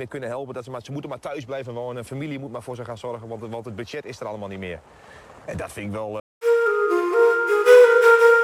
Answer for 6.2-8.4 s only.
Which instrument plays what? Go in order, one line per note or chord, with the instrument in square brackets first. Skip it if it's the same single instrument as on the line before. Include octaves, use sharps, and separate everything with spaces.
[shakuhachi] A#4
G#4
F4
A#4
G#4
B4
A#4
A#4
A#4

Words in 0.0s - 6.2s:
meer kunnen helpen. Dat ze, maar, ze moeten maar thuis blijven wonen. Familie moet maar voor ze gaan zorgen, want, want het budget is er allemaal niet meer. En dat vind ik wel...